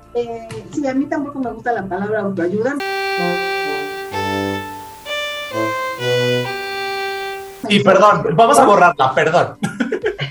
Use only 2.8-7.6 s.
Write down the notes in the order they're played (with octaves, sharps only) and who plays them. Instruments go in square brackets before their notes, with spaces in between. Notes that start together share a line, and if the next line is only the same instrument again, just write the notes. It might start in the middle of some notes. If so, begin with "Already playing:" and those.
Already playing: [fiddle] G4
[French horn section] F3
D3
[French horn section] G2 [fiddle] A4
[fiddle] D5
[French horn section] A2 [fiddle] C5
[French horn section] B2 [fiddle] B4
[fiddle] G4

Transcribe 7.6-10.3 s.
sí, perdón, vamos a borrarla, perdón.